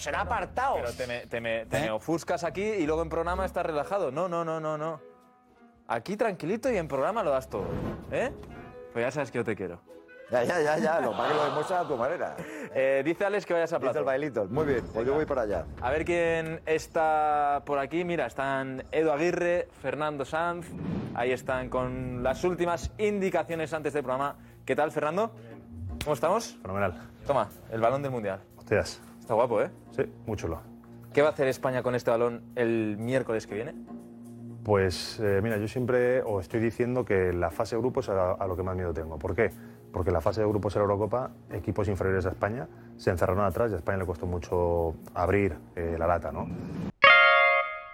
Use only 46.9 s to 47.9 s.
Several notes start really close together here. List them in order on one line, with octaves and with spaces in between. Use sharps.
C#5 D#5 F5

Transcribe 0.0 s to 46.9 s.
Será apartaos. Pero te me, te me- te ¿Eh? me ofuscas aquí y luego en programa estás relajado. No, no, no, no, no. Aquí tranquilito y en programa lo das todo. ¿Eh? Pues ya sabes que yo te quiero. Ya, ya, ya, ya. Lo para que lo demuestras a tu manera. Eh, dice Alex que vayas a Dice el plato. bailito. Muy bien, pues yo voy para allá. A ver quién está por aquí. Mira, están Edu Aguirre, Fernando Sanz. Ahí están con las últimas indicaciones antes del programa. ¿Qué tal, Fernando? ¿Cómo estamos? Fenomenal. Toma, el balón del Mundial. Hostias. Está guapo, ¿eh? Sí, muy chulo. ¿Qué va a hacer España con este balón el miércoles que viene? Pues eh, mira, yo siempre os estoy diciendo que la fase de grupos es a, a lo que más miedo tengo. ¿Por qué? Porque la fase de grupos de la Eurocopa, equipos inferiores a España se encerraron atrás y a España le costó mucho abrir eh, la lata, ¿no?